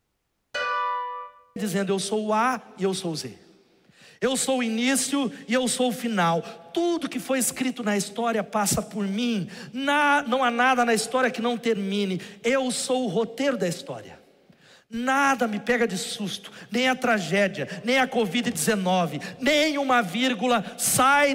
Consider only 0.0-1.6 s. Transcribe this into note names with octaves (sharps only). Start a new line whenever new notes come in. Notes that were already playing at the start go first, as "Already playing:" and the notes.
B4 D5 F#6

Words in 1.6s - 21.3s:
dizendo: Eu sou o A e eu sou o Z. Eu sou o início e eu sou o final. Tudo que foi escrito na história passa por mim. Na, não há nada na história que não termine. Eu sou o roteiro da história. Nada me pega de susto, nem a tragédia, nem a Covid-19, nem uma vírgula sai